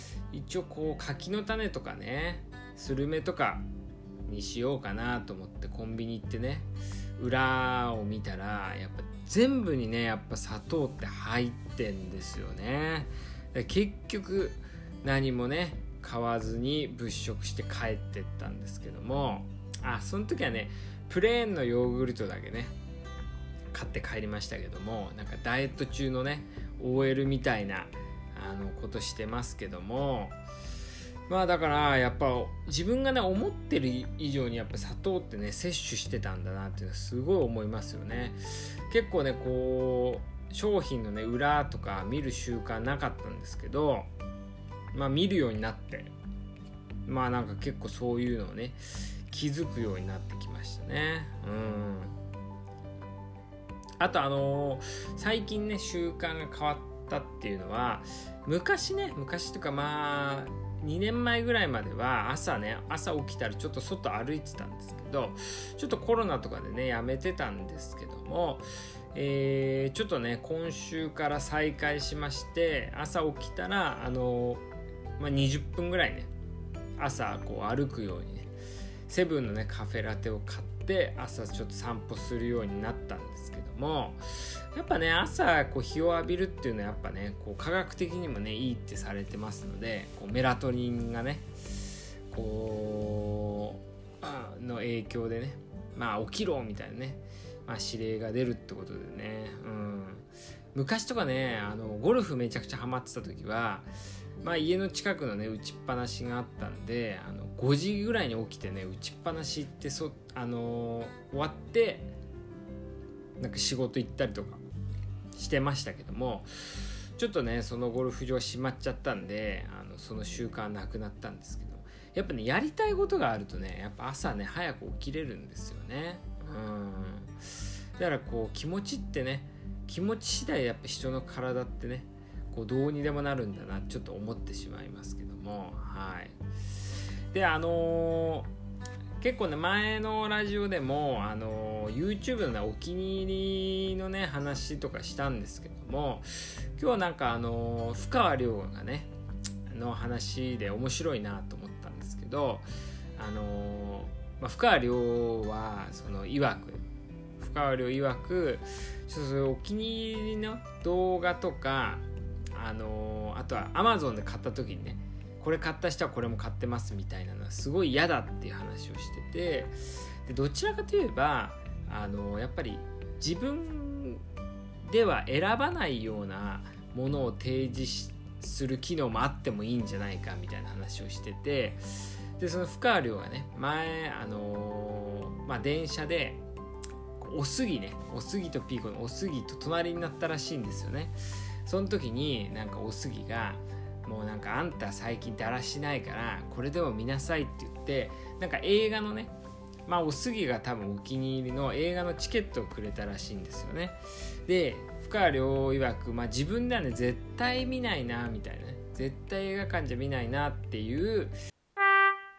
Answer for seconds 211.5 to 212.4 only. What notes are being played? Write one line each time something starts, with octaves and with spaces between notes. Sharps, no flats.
G4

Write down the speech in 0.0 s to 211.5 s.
一応こう柿の種とかねスルメとかにしようかなと思ってコンビニ行ってね裏を見たらやっぱ全部にねやっぱ砂糖って入ってんですよね。結局何もね買わずに物色して帰ってったんですけどもあその時はねプレーンのヨーグルトだけね買って帰りましたけどもなんかダイエット中のね OL みたいな あのことしてますけどもまあだからやっぱ自分がね思ってる以上にやっぱ砂糖ってね摂取してたんだなっていうのはすごい思いますよね。結構ねこう商品のね裏とか見る習慣なかったんですけどまあ見るようになってまあなんか結構そういうのをね気づくようになってきましたね。うん。あとあのー、最近ね習慣が変わったっていうのは 昔ね昔とかまあ2年前ぐらいまでは朝ね朝起きたらちょっと外歩いてたんですけど ちょっとコロナとかでねやめてたんですけども、えー、ちょっとね今週から再開しまして朝起きたらあの、まあ、20分ぐらいね 朝こう歩くようにねセブンのねカフェラテを買って朝ちょっと散歩するようになったんですけどもやっぱね朝こう日を浴びるっていうのはやっぱねこう科学的にもねいいってされてますのでこうメラトニンがねこうの影響でねまあ起きろみたいなね、まあ、指令が出るってことでね、うん、昔とかねあのゴルフめちゃくちゃハマってた時は まあ、家の近くのね打ちっぱなしがあったんであの5時ぐらいに起きてね打ちっぱなしってそ、あの、終わって なんか仕事行ったりとかしてましたけどもちょっとねそのゴルフ場閉まっちゃったんであのその習慣なくなったんですけどやっぱねやりたいことがあるとねやっぱ朝ね早く起きれるんですよね。うん。だからこう気持ちってね気持ち次第やっぱ人の体ってねこうどうにでもなるんだなちょっと思ってしまいますけどもはい。であのー 結構ね前のラジオでもあの YouTube の、ね、お気に入りのね話とかしたんですけども 今日はなんかあの深川亮がねの話で面白いなと思ったんですけどあの、まあ、深川亮はそのいわく深川亮曰くちょっとそお気に入りの動画とか あの、あとは Amazon で買った時にね これ買った人はこれも買ってますみたいなのはすごい嫌だっていう話をしててでどちらかといえばあの、やっぱり自分では選ばないようなものを提示する機能もあってもいいんじゃないかみたいな話をしててでその深川亮がね前あのー、まあ電車でおすぎねおすぎとピーコのおすぎと隣になったらしいんですよね。その時になんかおすぎがもうなんかあんた最近だらしないからこれでも見なさいって言ってなんか映画のねまあおすぎが多分お気に入りの映画のチケットをくれたらしいんですよね。で深川亮曰く、まあ、自分ではね絶対見ないなみたいな、絶対映画館じゃ見ないなっていう